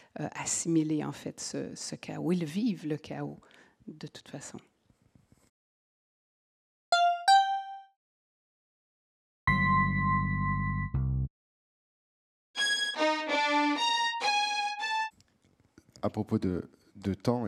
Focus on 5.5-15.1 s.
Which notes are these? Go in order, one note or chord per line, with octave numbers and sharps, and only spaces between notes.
F5
G5
G1 F#3 C6 B6
C2
G#6
D#4
D4
A#5
G#5
A5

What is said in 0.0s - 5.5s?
euh, assimiler en fait ce, chaos. Ils vivent le chaos de toute façon.